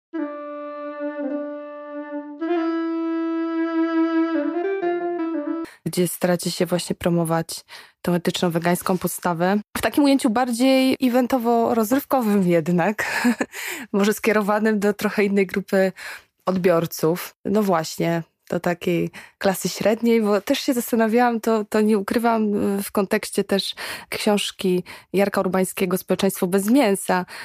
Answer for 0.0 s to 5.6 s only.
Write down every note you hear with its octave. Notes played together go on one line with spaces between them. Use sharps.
E4
D4
C4
D4
E4
F4
E4
D4
E4
F4
G4
F4
F4
E4
D4
E4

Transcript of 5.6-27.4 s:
gdzie staracie się właśnie promować tą etyczną, wegańską podstawę. W takim ujęciu bardziej eventowo-rozrywkowym jednak, może skierowanym do trochę innej grupy odbiorców. No właśnie, do takiej klasy średniej, bo też się zastanawiałam, to, to nie ukrywam w kontekście też książki Jarka Urbańskiego Społeczeństwo bez mięsa.